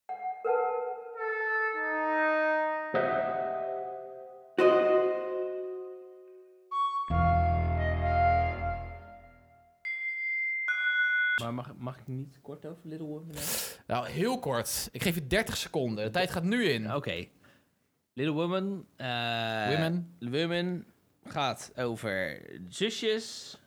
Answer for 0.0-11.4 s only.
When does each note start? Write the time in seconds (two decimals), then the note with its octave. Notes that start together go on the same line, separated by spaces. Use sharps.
0.09 F#5
0.45 A#4 B4 F#5 A5
1.16 A4
1.76 D#4
2.94 G4 C5 D#5 E5 F#5
4.58 F#4 C5 D#5
6.71 C#6
7.10 E1 E2 F5
7.76 D#5
8.02 F5
9.85 C7
10.68 F#6